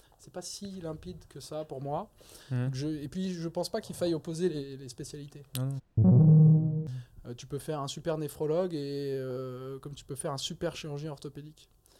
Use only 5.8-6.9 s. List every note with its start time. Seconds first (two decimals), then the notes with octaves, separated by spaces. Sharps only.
5.97 A2
6.04 F#3
6.11 B2
6.18 D#3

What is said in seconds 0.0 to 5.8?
c'est pas si limpide que ça pour moi. Hmm. Je- et puis, je pense pas qu'il faille opposer les, les spécialités.